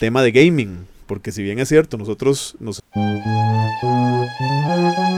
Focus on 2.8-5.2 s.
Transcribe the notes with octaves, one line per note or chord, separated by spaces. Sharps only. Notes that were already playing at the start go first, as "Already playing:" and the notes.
G#2 G5
A2 G#5
A5
B2 G#5
C3 A5
C#3
D3
F3 G#5
F#3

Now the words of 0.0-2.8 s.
tema de gaming, porque si bien es cierto, nosotros nos